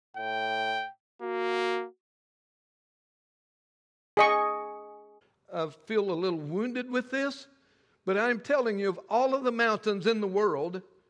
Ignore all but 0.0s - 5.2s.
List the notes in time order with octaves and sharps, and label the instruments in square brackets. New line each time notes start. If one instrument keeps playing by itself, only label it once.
[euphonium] A2 [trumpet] G5
[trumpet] A#3 [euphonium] F#4
[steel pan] G#4 D#5 C#6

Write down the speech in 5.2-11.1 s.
uh, feel a little wounded with this, But I'm telling you, of all of the mountains in the world,